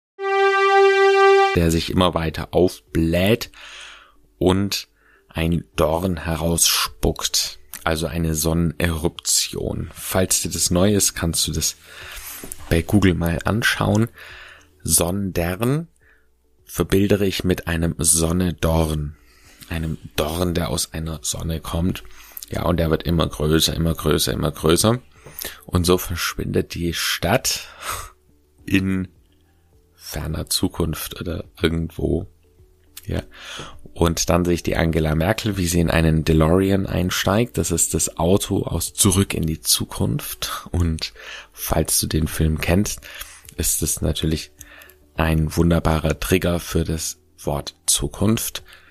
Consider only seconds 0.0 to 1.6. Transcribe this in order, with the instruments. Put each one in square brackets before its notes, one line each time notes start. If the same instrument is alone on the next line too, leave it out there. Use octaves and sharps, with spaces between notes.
[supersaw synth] G4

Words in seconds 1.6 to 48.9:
der sich immer weiter aufbläht und ein Dorn herausspuckt. Also eine Sonneneruption. Falls dir das neu ist, kannst du das bei Google mal anschauen. Sondern verbildere ich mit einem Sonnedorn. Einem Dorn, der aus einer Sonne kommt. Ja, und der wird immer größer, immer größer, immer größer. Und so verschwindet die Stadt in ferner Zukunft oder irgendwo. Ja. Und dann sehe ich die Angela Merkel, wie sie in einen DeLorean einsteigt. Das ist das Auto aus Zurück in die Zukunft. Und falls du den Film kennst, ist es natürlich ein wunderbarer Trigger für das Wort Zukunft